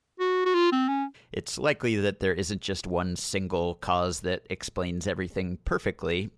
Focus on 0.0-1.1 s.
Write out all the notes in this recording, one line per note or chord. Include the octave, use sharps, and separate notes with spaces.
F#4
F#4
F4
C4
C#4